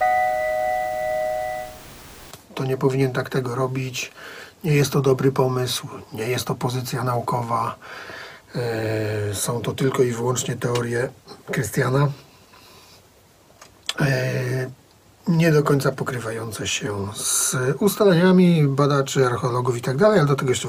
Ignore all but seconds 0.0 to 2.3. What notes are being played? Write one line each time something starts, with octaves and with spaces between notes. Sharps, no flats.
D#5 F#5 B6